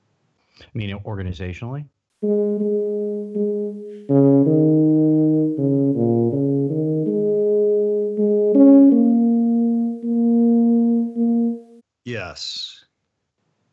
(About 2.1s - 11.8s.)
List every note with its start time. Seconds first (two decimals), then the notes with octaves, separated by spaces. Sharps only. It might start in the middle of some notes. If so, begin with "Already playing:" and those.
2.23 G#3
2.60 G#3
3.35 G#3
4.09 C#3
4.46 D#3
5.58 C#3
5.95 A#2
6.32 C#3
6.70 D#3
7.07 G#3
8.18 G#3
8.55 C#4
8.92 A#3
10.04 A#3
11.16 A#3